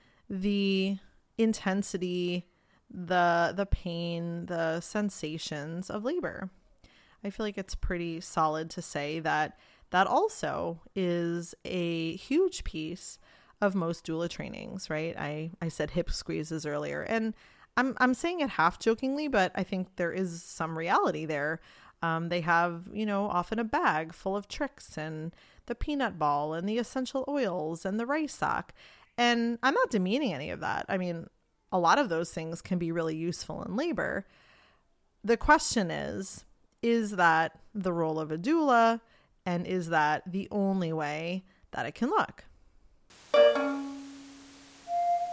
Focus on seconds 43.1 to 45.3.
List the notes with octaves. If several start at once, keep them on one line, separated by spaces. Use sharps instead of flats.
A#3 D5
C#4
F5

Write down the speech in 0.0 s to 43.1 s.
the intensity, the the pain, the sensations of labor. I feel like it's pretty solid to say that that also is a huge piece of most doula trainings, right? I, I said hip squeezes earlier, and I'm, I'm saying it half jokingly, but I think there is some reality there. Um, they have, you know, often a bag full of tricks and the peanut ball and the essential oils and the rice sock. And I'm not demeaning any of that. I mean, a lot of those things can be really useful in labor. The question is is that the role of a doula? And is that the only way that it can look?